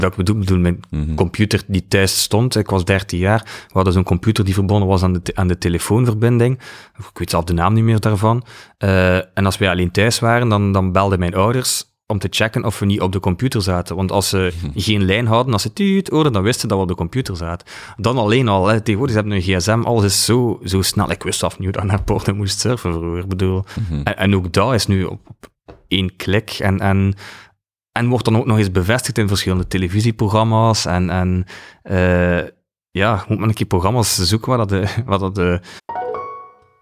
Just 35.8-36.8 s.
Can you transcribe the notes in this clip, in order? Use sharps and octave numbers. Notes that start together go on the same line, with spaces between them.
A#5
F#5
B4
A4
C#6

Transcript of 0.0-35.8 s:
dat ik bedoel. bedoel mijn mhm. computer die thuis stond, ik was 13 jaar, we hadden zo'n computer die verbonden was aan de, aan de telefoonverbinding. Ik weet zelf de naam niet meer daarvan. Uh, en als wij alleen thuis waren, dan, dan belden mijn ouders om te checken of we niet op de computer zaten. Want als ze geen lijn hadden, als ze tuut hoorden, dan wisten dat we op de computer zaten. Dan alleen al, hè, tegenwoordig hebben een gsm, alles is zo, zo snel. Ik wist af nu dat naar porno moest surfen vroeger, bedoel. Mhm. en, en, ook dat is nu op, één klik en, en, en wordt dan ook nog eens bevestigd in verschillende televisieprogramma's en, en uh, ja, moet men een keer programma's zoeken waar, dat de, waar dat de,